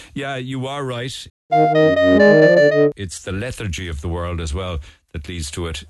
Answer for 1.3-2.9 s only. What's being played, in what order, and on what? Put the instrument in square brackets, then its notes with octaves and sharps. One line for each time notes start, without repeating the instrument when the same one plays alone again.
[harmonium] D#3 [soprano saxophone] F5
[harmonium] D#3
[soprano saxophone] D#5
[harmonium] F#2
[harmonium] F#2 [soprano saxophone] D#5
[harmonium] G#3
[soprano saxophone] D5
[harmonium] D#3
[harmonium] F3 [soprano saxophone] D5
[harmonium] D3 [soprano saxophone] D5
[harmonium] D3 [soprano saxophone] D#5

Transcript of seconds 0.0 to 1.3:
Yeah, you are right.